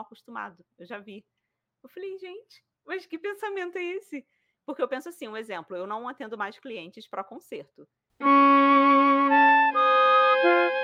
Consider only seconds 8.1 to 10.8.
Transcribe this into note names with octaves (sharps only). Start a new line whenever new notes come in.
C#4 C#6
A5
C5 G#5 D#6
F4